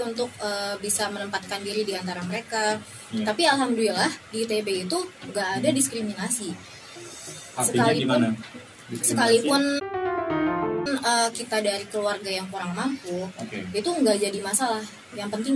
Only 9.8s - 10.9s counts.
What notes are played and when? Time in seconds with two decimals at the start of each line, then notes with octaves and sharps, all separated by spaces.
9.81 G4
9.94 F#4
10.05 F4
10.18 E4
10.30 D#3 D#4
10.46 F3 F4
10.62 A3 A4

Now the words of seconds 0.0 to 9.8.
untuk uh, bisa menempatkan diri di antara mereka. Iya. Tapi alhamdulillah di ITB itu nggak ada diskriminasi. artinya sekalipun- gimana Sekalipun